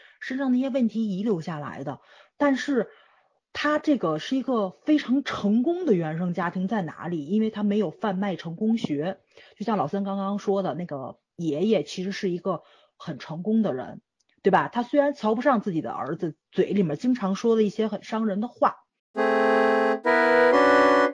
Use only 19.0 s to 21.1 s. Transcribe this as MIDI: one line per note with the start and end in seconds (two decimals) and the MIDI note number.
19.17 19.92 57
19.17 19.92 60
19.17 19.92 68
20.06 20.50 59
20.06 20.50 64
20.06 20.50 70
20.06 20.50 71
20.52 21.05 61
20.52 21.05 62
20.52 21.05 66
20.52 21.05 71
20.52 21.05 84